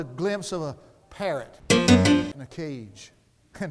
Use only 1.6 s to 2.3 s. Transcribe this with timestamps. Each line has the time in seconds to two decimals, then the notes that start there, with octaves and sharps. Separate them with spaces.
1.70 F3 A#3
1.88 F#2 B3
2.05 F3 D4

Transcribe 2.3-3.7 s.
in a cage. And